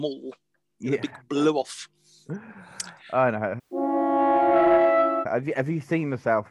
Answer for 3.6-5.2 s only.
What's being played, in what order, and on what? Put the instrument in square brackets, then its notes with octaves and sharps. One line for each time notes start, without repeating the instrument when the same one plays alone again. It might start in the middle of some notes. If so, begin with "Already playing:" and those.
[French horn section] C#4 E4 F4
[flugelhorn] E5